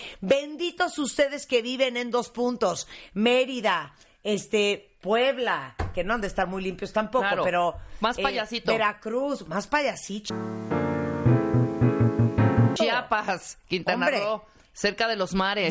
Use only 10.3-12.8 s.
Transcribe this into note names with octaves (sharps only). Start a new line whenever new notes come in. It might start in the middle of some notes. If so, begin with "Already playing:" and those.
Already playing: A2 F#3 A3
F#2 D3 F3 A#3 D4
B2 E3 A3 C4 E4 G#4
B2
B2 E3 A3 C#4 E4 G#4
A#2
A#2
A2 C#3 F#3 A3 C4 F4
A#2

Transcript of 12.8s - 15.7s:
Chiapas, Quintana Hombre. Roo, cerca de los mares.